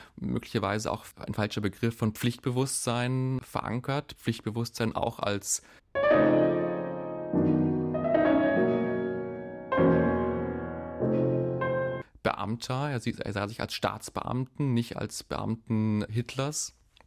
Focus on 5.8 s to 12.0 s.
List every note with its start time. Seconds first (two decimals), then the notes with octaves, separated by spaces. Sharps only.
5.95 C#5
6.03 D5
6.11 C#3 F3 A3 C4 D#4 D#5
7.33 F#2 D#3 F#3 B3 D4
7.94 D#5
8.04 E5
8.14 D#4 D#5
8.25 C#4 C#5
8.56 B2 F#3 A#3
9.72 C5
9.77 E2 B2 F#3 A#3 C#4 C#5
11.00 C3 F3 A3 C4 D#4
11.61 C5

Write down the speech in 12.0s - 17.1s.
Beamter. Er, sah sich als Staatsbeamten, nicht als Beamten Hitlers.